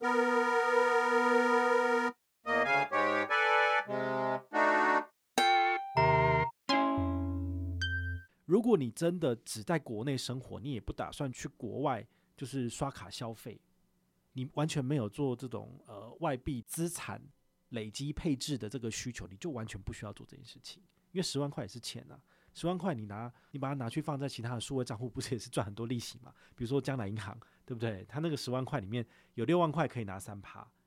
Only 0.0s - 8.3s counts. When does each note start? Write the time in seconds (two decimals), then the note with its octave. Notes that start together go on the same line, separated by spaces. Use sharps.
0.02 B3 A#4
2.46 E2 A#3 D#5
2.65 D2 C#3 F5 G#5
2.92 G#2 G#3 G4 C#5
3.30 A4 B4 D5 G#5
3.87 C3 G#3
4.53 A3 D4 D#4 F#4
5.38 F4 A4 G5 C#6
5.97 D#2 C3 A#4 A#5 C6
6.69 C#4 E4 G#5 C6
6.98 F2
7.82 G6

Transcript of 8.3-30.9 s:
如果你真的只在国内生活，你也不打算去国外就是刷卡消费，你完全没有做这种呃外币资产累积配置的这个需求，你就完全不需要做这件事情，因为十万块也是钱啊。十万块，你拿你把它拿去放在其他的数位账户，不是也是赚很多利息吗？比如说将来银行，对不对？它那个十万块里面有六万块可以拿三趴，